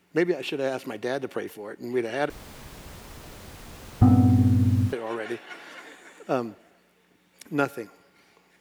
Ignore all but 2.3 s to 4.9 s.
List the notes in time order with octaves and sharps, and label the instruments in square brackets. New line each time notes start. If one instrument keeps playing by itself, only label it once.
[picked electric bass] G2 A#2 B3 C4